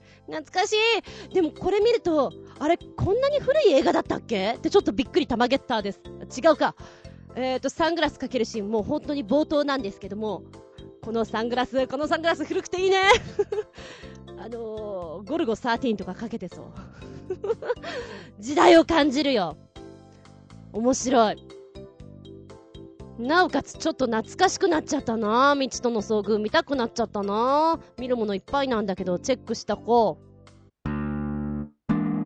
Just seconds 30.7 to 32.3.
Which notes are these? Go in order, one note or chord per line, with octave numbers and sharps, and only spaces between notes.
D2
E3 G#3 A#3 D4